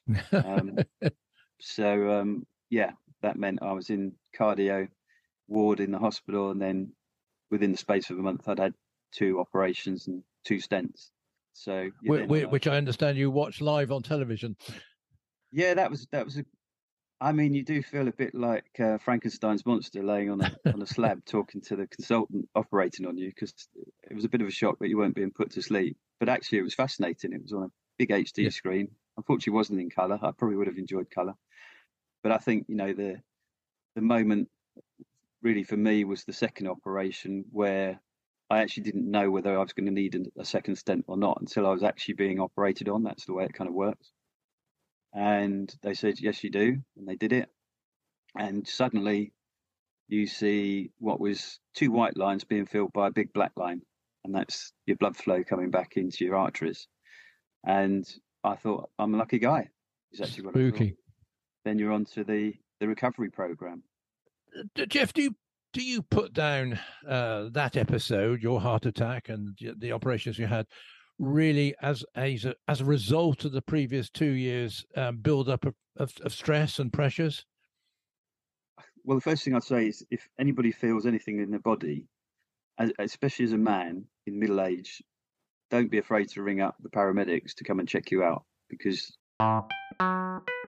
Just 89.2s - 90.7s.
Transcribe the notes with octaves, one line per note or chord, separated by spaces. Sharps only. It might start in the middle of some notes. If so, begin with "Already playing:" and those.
A2
G5
F#3
B4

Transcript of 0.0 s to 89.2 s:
Um, so, um, yeah, that meant I was in cardio ward in the hospital, and then within the space of a month, I'd had two operations and two stents. So, which, which I understand you watch live on television. Yeah, that was that was a I mean, you do feel a bit like uh, Frankenstein's monster laying on a on a slab, talking to the consultant operating on you, because it was a bit of a shock that you weren't being put to sleep. But actually, it was fascinating. It was on a big HD yeah. screen. Unfortunately, it wasn't in color. I probably would have enjoyed color, but I think you know the the moment really for me was the second operation where I actually didn't know whether I was going to need a, a second stent or not until I was actually being operated on. That's the way it kind of works. And they said, yes, you do. And they did it. And suddenly you see what was two white lines being filled by a big black line. And that's your blood flow coming back into your arteries. And I thought, I'm a lucky guy. Is actually what Spooky. I. Then you're on to the, the recovery program. Uh, Jeff, do you do you put down uh, that episode, your heart attack, and the operations you had, really as a as a result of the previous two years um, build up of, of, of stress and pressures? Well, the first thing I'd say is if anybody feels anything in their body, especially as a man in middle age, don't be afraid to ring up the paramedics to come and check you out because